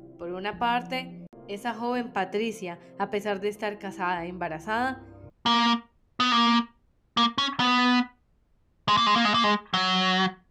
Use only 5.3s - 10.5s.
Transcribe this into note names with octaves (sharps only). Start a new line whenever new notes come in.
A#3
B3
A#3
A#3
C#4
B3
G#3
A#3
G#3
A#3
G#3
A#3
G#3
F#3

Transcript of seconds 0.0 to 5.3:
Por una parte, esa joven Patricia, a pesar de estar casada e embarazada,